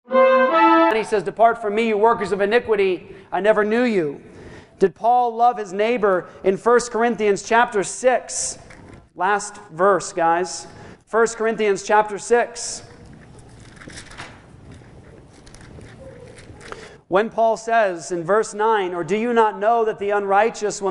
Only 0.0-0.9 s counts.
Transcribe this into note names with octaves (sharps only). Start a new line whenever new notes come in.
B3 C5
E4 E5 A5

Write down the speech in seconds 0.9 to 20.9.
And he says, Depart from me, you workers of iniquity. I never knew you. Did Paul love his neighbor in 1 Corinthians chapter 6? Last verse, guys. 1 Corinthians chapter 6. When Paul says in verse 9, Or do you not know that the unrighteous will